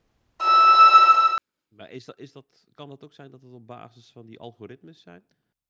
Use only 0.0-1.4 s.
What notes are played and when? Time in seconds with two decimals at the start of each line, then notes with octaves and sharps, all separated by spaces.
0.43 E6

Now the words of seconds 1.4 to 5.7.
Maar is dat, is dat, kan dat ook zijn dat het op basis van die algoritmes zijn?